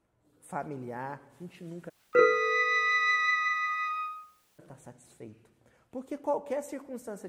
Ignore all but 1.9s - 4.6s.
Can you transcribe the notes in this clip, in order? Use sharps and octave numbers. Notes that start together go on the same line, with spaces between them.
A4 B4 D#6 B6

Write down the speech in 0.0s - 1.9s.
familiar, a gente nunca